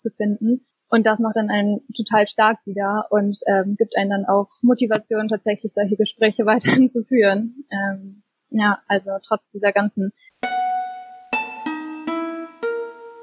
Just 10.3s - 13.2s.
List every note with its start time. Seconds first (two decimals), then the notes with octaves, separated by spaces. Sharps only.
10.43 F#5
11.33 A5
11.66 D#4
12.07 E4
12.63 A#4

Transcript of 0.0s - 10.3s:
zu finden, Und das macht dann einen total stark wieder und ähm, gibt einen dann auch Motivation, tatsächlich solche Gespräche weiterhin zu führen. Ähm, ja, also trotz dieser ganzen